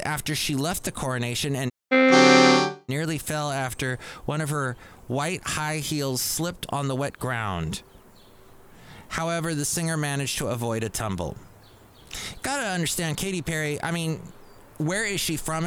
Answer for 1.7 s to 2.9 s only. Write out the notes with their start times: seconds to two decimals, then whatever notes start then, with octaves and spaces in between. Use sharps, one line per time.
1.92 C4
2.11 D3 F#3 G4